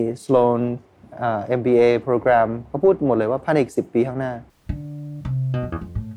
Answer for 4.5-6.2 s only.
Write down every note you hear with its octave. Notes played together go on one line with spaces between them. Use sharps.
D3
C3
B2
F2
E2
F2
A2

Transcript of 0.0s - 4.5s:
Sloan อ่า MBA โปรแกรมเขาพูดหมดเลยว่าภายในอีก 10 ปีข้างหน้า